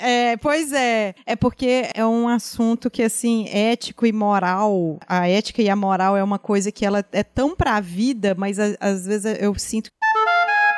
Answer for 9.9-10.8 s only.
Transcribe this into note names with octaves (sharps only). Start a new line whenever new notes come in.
A5
A4
F5
G#5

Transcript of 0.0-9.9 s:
É, pois é. É porque é um assunto que, assim, ético e moral, a ética e a moral é uma coisa que ela é tão pra vida, mas a, às vezes eu sinto